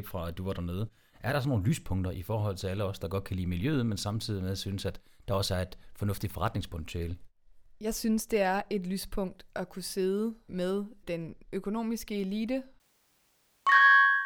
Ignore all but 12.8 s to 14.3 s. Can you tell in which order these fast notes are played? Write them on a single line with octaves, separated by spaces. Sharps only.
C#6 A#6 G#6 G6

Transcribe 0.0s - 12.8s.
fra, at du var dernede. Er der sådan nogle lyspunkter i forhold til alle os, der godt kan lide miljøet, men samtidig med synes, at der også er et fornuftigt forretningspotentiale? Jeg synes, det er et lyspunkt at kunne sidde med den økonomiske elite,